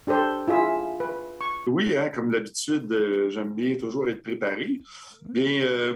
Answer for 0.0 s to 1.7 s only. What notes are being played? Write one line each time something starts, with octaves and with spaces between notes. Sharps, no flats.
D4 G4 A4 C5
E4 F4 G#4 E5
B4
C#6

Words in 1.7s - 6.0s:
oui, hein, comme d'habitude, j'aime bien toujours être préparé. Bien,